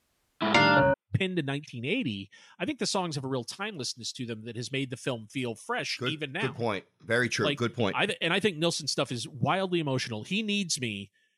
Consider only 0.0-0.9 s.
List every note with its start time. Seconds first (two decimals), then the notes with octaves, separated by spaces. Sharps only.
0.42 G#2 E4
0.54 A2 D#3 G3 D4 D5 F5 A#5 F#6
0.77 F#1 C2 C#4 C#5